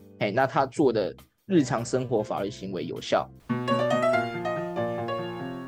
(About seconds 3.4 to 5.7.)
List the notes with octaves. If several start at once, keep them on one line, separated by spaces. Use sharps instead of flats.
B2
B2 C#5
D5
B2 D#5
E5
A#2 F5
F3
D#5
F3
A#2 D5
A#2
C#5
F3
C3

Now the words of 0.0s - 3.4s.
哎，那他做的日常生活法律行为有效。